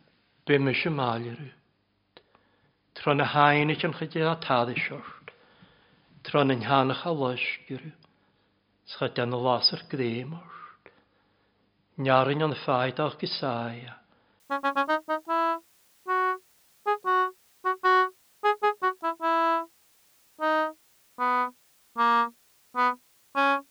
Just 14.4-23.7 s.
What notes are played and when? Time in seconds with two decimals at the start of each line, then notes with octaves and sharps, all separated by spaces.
14.51 C#4
14.64 C#4
14.76 C#4
14.89 D#4
15.09 D#4
15.29 E4
16.08 F#4
16.87 G#4
17.06 F#4
17.65 F#4
17.84 F#4
18.44 G#4
18.63 G#4
18.83 F#4
19.03 E4
19.22 E4
20.41 D#4
21.20 B3
21.98 A#3
22.76 B3
23.36 C#4